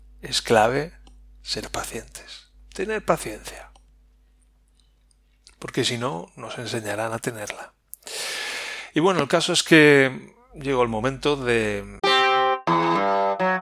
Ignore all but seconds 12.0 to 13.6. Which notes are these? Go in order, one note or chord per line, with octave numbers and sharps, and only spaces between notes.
C4 G4
E2
G2
F#3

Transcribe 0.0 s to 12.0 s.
es clave ser pacientes. Tener paciencia. Porque si no, nos enseñarán a tenerla. Y bueno, el caso es que llegó el momento de